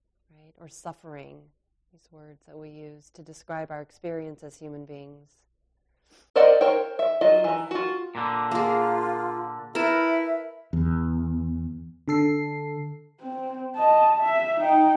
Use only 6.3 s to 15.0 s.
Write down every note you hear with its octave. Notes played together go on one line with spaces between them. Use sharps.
A#4 C5 D5 D#5 F#5
A#4 C5 C#5 G5
E5
F#3 F4 D#5
E3 A#5
F4 F#4
A#2 D3
A#3 F4 G#4
E4 A#4 B4 E5 A5
E2
D3 A4 C7
C4
D#5 A5
E5
D#4 G5